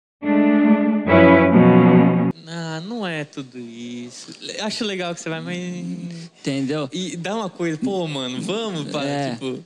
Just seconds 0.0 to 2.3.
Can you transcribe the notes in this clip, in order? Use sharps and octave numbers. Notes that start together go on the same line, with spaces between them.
G#3 A3 D4
F#2 F3 C#4 E4 B4 C#5
B2 F3 F#3 A#3 C#4